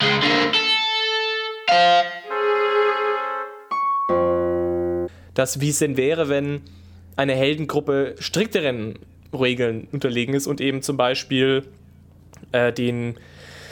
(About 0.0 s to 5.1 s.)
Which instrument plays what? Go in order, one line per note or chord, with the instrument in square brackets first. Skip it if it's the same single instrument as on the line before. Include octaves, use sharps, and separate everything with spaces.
[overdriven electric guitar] C#2 G#3
D3 A#3
A4
C5 F5
[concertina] C#4 A4 C5 [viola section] G#4
[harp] C#6
F2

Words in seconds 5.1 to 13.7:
dass, wie es denn wäre, wenn eine Heldengruppe strikteren Regeln unterlegen ist und eben zum Beispiel äh, den,